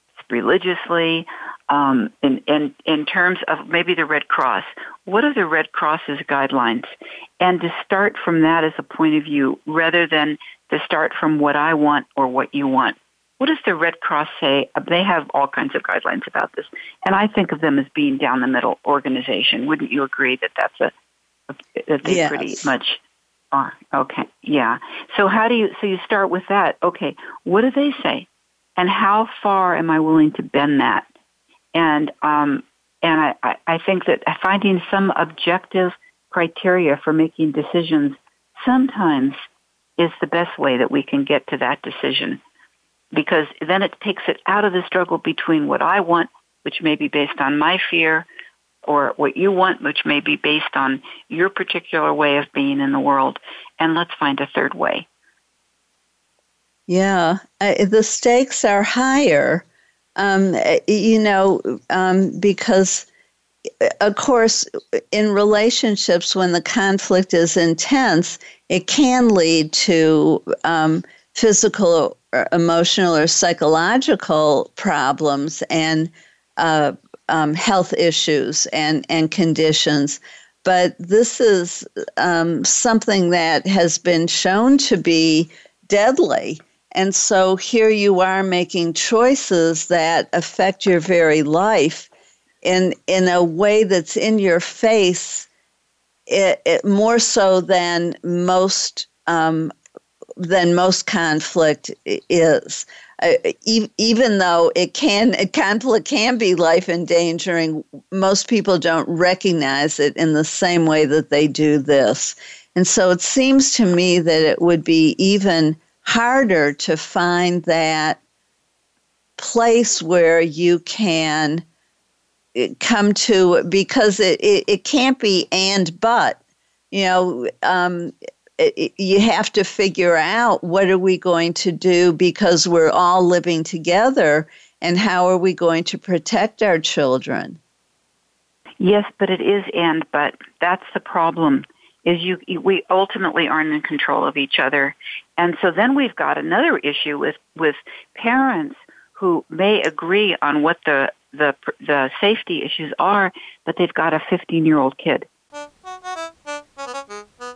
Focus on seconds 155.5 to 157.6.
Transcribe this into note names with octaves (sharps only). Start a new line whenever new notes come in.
D4
F#4
F#4
E4
D4
C#4
B3
C#4
G#3
B3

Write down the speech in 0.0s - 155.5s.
religiously, um, in, in, in terms of maybe the Red Cross. What are the Red Cross's guidelines? And to start from that as a point of view rather than to start from what I want or what you want. What does the Red Cross say? They have all kinds of guidelines about this. And I think of them as being down the middle organization. Wouldn't you agree that that's a that they yes. pretty much are. Okay, yeah. So how do you? So you start with that. Okay, what do they say, and how far am I willing to bend that? And um, and I, I think that finding some objective criteria for making decisions sometimes is the best way that we can get to that decision. Because then it takes it out of the struggle between what I want, which may be based on my fear, or what you want, which may be based on your particular way of being in the world, and let's find a third way. Yeah, the stakes are higher, um, you know, um, because of course, in relationships, when the conflict is intense, it can lead to um, physical, or emotional, or psychological problems and uh, um, health issues and, and conditions. But this is um, something that has been shown to be deadly. And so here you are making choices that affect your very life in in a way that's in your face, it, it more so than most um, than most conflict is. Uh, e- even though it can conflict can be life endangering, most people don't recognize it in the same way that they do this. And so it seems to me that it would be even harder to find that place where you can come to because it, it, it can't be and but you know um, it, you have to figure out what are we going to do because we're all living together and how are we going to protect our children? Yes but it is and but. That's the problem is you we ultimately aren't in control of each other. And so then we've got another issue with with parents who may agree on what the the the safety issues are, but they've got a 15 year old kid